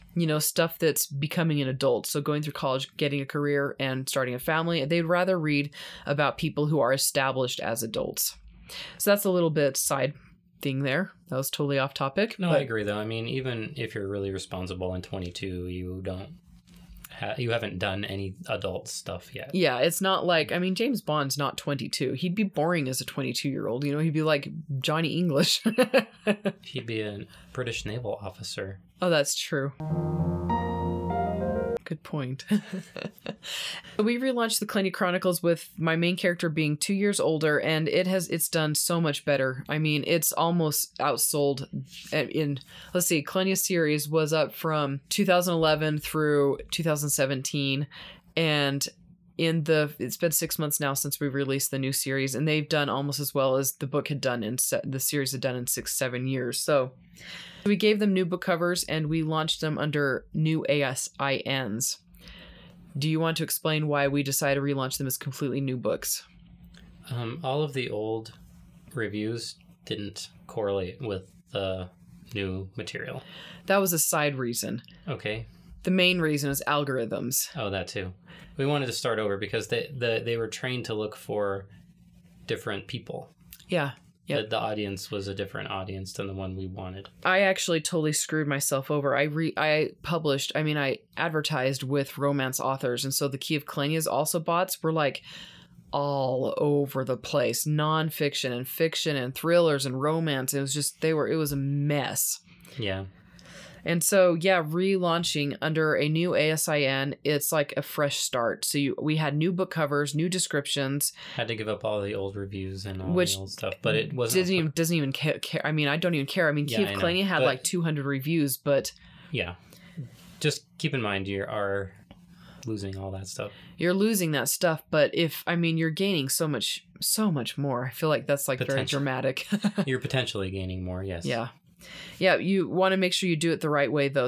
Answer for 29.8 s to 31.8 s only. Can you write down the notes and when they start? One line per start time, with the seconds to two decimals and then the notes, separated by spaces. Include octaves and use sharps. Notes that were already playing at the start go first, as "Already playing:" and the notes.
Already playing: D#3
29.90 F2
30.19 F2
30.49 A#3 A#5
30.80 F2
31.10 G3 F5
31.25 D#5
31.40 D2 C5
31.56 A#4